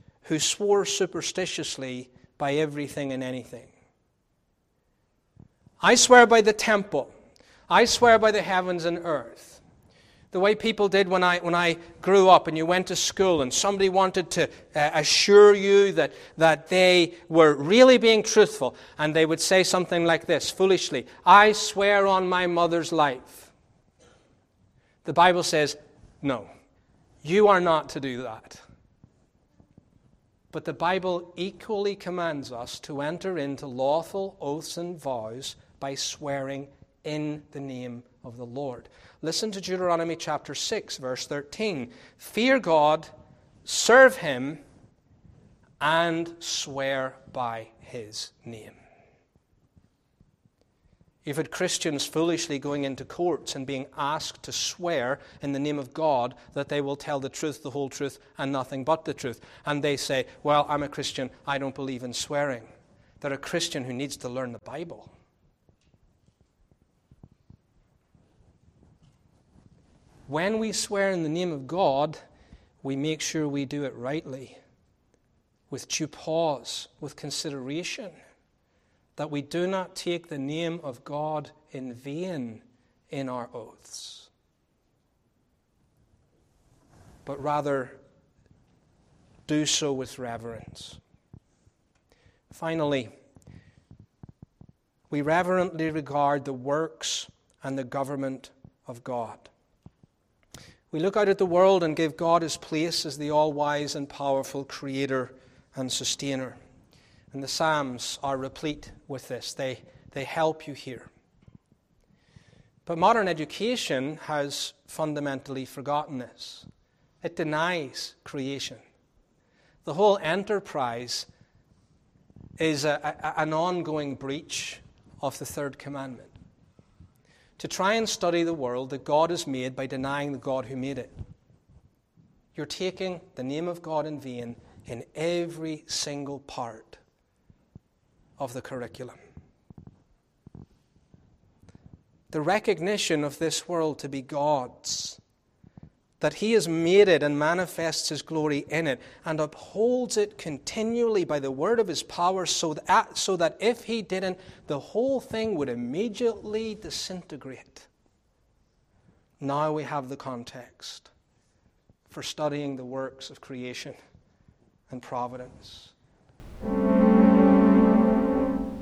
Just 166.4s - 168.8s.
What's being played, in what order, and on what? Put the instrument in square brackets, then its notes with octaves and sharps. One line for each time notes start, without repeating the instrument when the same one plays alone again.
[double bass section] G3 A3 C4 C#4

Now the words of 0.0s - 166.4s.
who swore superstitiously by everything and anything. I swear by the temple. I swear by the heavens and earth the way people did when I, when I grew up and you went to school and somebody wanted to uh, assure you that, that they were really being truthful. And they would say something like this foolishly I swear on my mother's life. The Bible says, no, you are not to do that. But the Bible equally commands us to enter into lawful oaths and vows by swearing in the name of the Lord. Listen to Deuteronomy chapter 6, verse 13. Fear God, serve him, and swear by his name. You've had Christians foolishly going into courts and being asked to swear in the name of God that they will tell the truth, the whole truth, and nothing but the truth. And they say, Well, I'm a Christian, I don't believe in swearing. They're a Christian who needs to learn the Bible. When we swear in the name of God, we make sure we do it rightly, with due pause, with consideration that we do not take the name of God in vain in our oaths, but rather do so with reverence. Finally, we reverently regard the works and the government of God. We look out at the world and give God his place as the all wise and powerful creator and sustainer. And the Psalms are replete with this, they, they help you here. But modern education has fundamentally forgotten this. It denies creation. The whole enterprise is a, a, an ongoing breach of the third commandment. To try and study the world that God has made by denying the God who made it. You're taking the name of God in vain in every single part of the curriculum. The recognition of this world to be God's, that He has made it and manifests His glory in it and upholds it continually by the word of His power, so that, so that if He didn't, the whole thing would immediately disintegrate. Now we have the context for studying the works of creation and providence